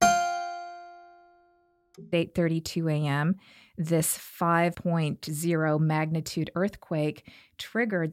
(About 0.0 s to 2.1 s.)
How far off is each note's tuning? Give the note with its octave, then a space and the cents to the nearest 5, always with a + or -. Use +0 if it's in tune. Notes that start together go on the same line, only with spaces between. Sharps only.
F4 +0 G5 +0